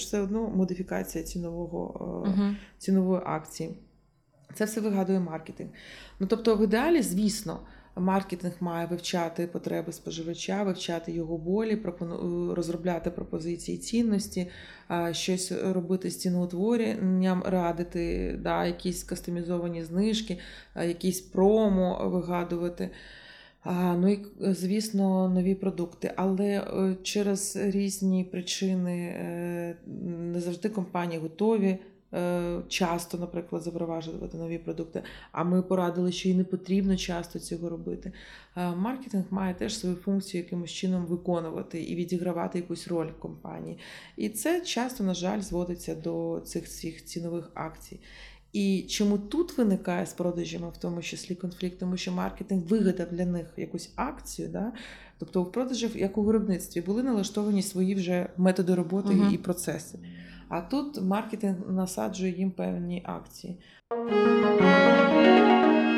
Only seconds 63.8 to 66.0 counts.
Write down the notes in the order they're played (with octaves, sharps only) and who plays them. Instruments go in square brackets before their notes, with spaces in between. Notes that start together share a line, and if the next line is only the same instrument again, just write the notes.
[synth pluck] A#3
[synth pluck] G#3 [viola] G#4
[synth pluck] A#3
G#3
[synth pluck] F#3 [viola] C#4
[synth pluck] G#3
A#3
C#4
[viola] A#3 [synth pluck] D#4
[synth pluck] F#4
G#4
F#4
[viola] A#3 [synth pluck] D#4